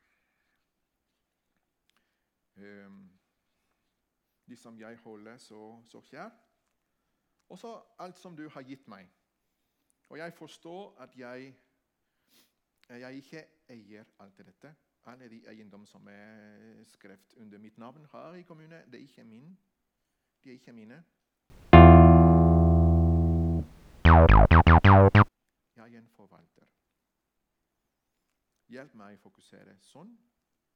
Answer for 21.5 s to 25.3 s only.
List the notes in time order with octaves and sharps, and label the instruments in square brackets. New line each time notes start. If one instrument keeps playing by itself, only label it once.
[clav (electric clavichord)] E2 F4
[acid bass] E2
G#1
E2
E2
G2
G#2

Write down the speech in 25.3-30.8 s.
Jeg er en forvalter. Hjelp meg å fokusere sånn.